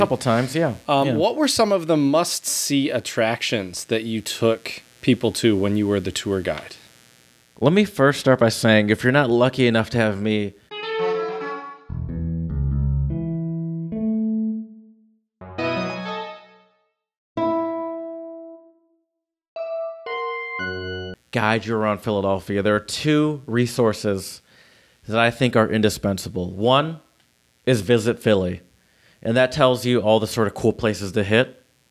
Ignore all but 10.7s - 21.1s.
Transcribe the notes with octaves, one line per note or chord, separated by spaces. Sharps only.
G#4
A4
F3
E4
F#3
C#4
E1
E2
C#2
C#2
E3
A3
F#2
B2 B3 E4 D#5 D#7
F#3 D#6
G#5
A4 D#5
E4
E5 D6 E6
A#4 F#5 C6
F#2 F#6